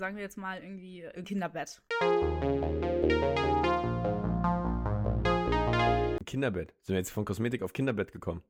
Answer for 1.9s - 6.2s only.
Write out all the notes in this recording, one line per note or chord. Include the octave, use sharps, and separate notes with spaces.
A#4
F3 G#4
D#2
C#3
D#2
F3
D#2
A#4
C#3
G#4
D#2
F3 F4
A#1
G#2
A#1
F3
A#1
G#2
A#1
F3 G#4
A#1
D#4
A#2
F4
G#4
A#1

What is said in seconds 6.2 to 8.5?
Kinderbett. Sind wir jetzt von Kosmetik auf Kinderbett gekommen?